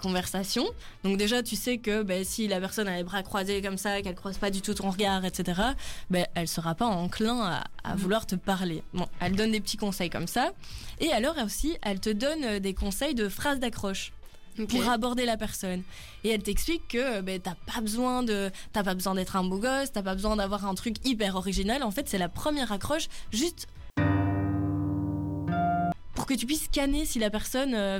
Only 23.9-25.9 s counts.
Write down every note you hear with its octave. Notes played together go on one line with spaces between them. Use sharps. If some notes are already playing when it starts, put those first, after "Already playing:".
D#1 G2 D4 D6 D#6 A#6
F3 F5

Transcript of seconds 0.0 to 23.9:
conversation. Donc déjà, tu sais que ben, si la personne a les bras croisés comme ça, qu'elle croise pas du tout ton regard, etc., ben, elle sera pas enclin à, à vouloir te parler. Bon, elle donne des petits conseils comme ça. Et alors aussi, elle te donne des conseils de phrases d'accroche Pour aborder la personne. Et elle t'explique que ben, t'as pas besoin de, t'as pas besoin d'être un beau gosse, t'as pas besoin d'avoir un truc hyper original. En fait, c'est la première accroche juste